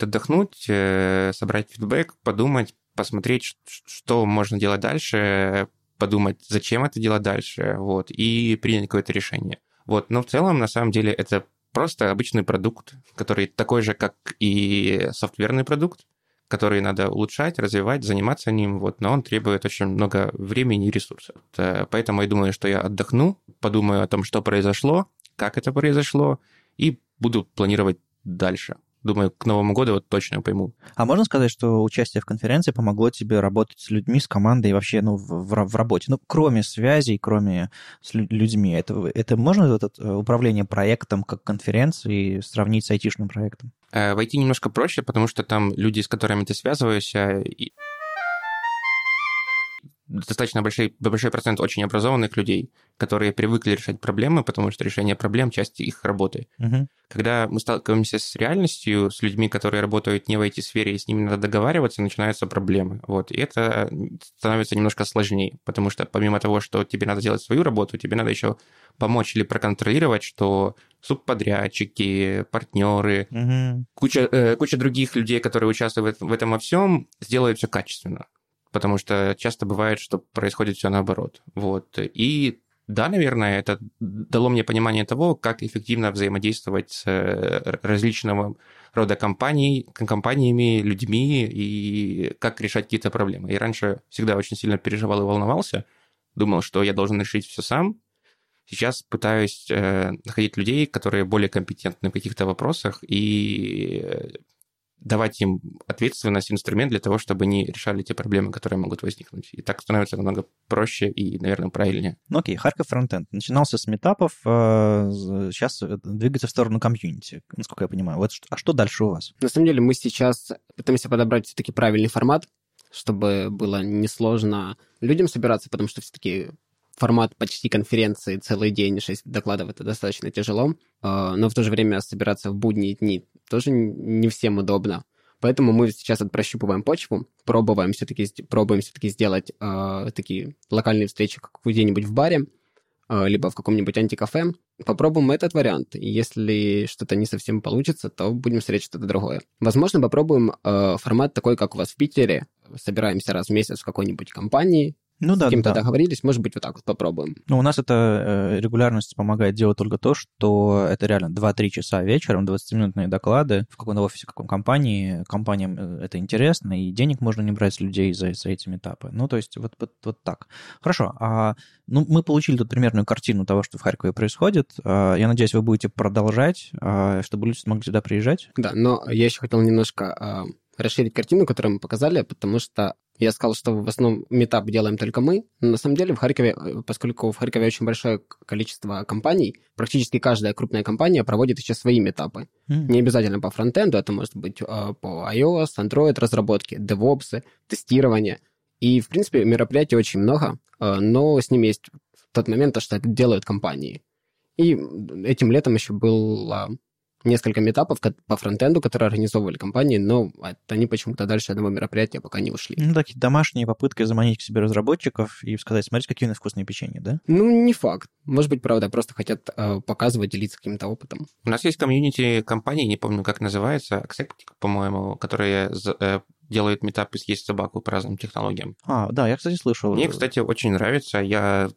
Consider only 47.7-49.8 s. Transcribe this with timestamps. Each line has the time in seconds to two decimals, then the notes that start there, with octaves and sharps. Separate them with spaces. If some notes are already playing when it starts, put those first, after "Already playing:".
47.80 D5
48.00 D#5
48.16 G5
48.21 F5
48.42 A5
48.63 A#5
48.84 C6
49.05 C6
49.19 D6
49.26 C6
49.47 C6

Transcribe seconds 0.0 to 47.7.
отдохнуть, э, собрать фидбэк, подумать, посмотреть, что можно делать дальше, подумать, зачем это делать дальше, вот, и принять какое-то решение. Вот, но в целом, на самом деле, это просто обычный продукт, который такой же, как и софтверный продукт, который надо улучшать, развивать, заниматься ним, вот, но он требует очень много времени и ресурсов. Э, поэтому я думаю, что я отдохну, подумаю о том, что произошло, как это произошло, и буду планировать дальше думаю, к Новому году вот точно пойму. А можно сказать, что участие в конференции помогло тебе работать с людьми, с командой и вообще ну, в, в, работе? Ну, кроме связей, кроме с людьми. Это, это можно вот это управление проектом как конференцией сравнить с айтишным проектом? Э, войти немножко проще, потому что там люди, с которыми ты связываешься,